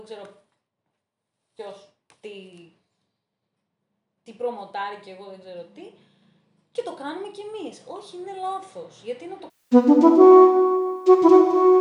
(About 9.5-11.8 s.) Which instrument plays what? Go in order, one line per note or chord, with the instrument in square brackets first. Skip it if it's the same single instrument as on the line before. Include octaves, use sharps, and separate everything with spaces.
[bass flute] B3
D4
E4
F#4
F#4
E4
F#4
F#4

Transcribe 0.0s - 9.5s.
ξέρω ποιος, τι, τι προμοτάρει και εγώ δεν ξέρω τι. Και το κάνουμε κι εμείς. Όχι, είναι λάθος. Γιατί να το